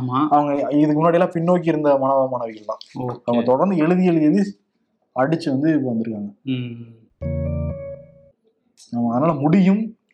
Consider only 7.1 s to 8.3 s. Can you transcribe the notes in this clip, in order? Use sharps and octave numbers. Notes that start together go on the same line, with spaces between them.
E2 C#3 E3 A#3 C#5
D5
C#5